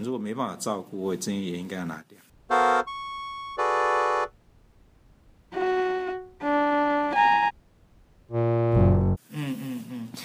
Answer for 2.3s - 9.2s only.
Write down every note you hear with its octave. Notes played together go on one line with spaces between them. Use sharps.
B3 F#4 A4 A#4 C5 F5
C#6
F#4 G#4 A4 B4 D5
F#4
D4
G#5 A#5
A#2
F#1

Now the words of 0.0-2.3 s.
如果没办法照顾，我建议也应该要拿掉。